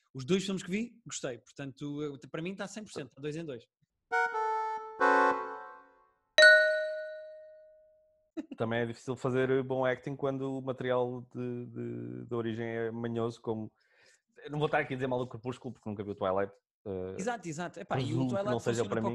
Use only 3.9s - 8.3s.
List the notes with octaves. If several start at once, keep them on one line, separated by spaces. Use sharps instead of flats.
A#4 F#5
A4
C#4 F#4 A4 B4 C5
D#5 F#6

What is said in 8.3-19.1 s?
Também é difícil fazer bom acting quando o material de, de, de origem é manhoso, como. Eu não vou estar aqui a dizer mal do Crepúsculo, porque nunca vi o Twilight. Uh, Exato, exato. Epá, e o Twilight não seja para mim.